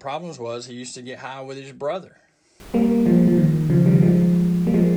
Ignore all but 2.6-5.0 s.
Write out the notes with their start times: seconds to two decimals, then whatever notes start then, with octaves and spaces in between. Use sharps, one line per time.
2.74 G3 A#3
3.06 F3 G#3
3.28 F3
3.38 D#3
3.70 C#3 F3
3.86 D#3 G3
4.02 F3 G#3
4.67 G3 A#3
4.74 F3 G#3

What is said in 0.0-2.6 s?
problems was he used to get high with his brother.